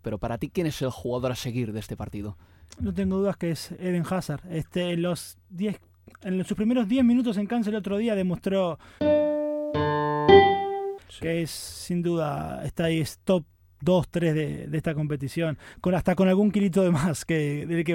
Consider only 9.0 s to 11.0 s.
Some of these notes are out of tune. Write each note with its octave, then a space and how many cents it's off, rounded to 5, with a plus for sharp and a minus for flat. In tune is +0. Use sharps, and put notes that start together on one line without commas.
D4 +30
D3 +20
G4 +15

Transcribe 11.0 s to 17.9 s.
que es sin duda está ahí es top 2, 3 de, esta competición, con hasta con algún kilito de más que del que